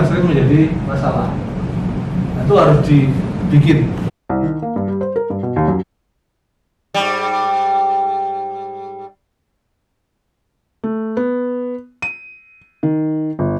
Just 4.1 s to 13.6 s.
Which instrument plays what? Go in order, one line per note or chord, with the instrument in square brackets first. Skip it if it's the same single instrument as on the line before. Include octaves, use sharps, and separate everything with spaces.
[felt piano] C2
D#3
A#3
G2
G3
C5
A#4
G2
B2
D#2
F#2
[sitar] G#2 G3
[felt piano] A3
B3
D#7
D#3
G1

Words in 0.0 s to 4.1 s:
sering menjadi masalah. Nah, itu harus dibikin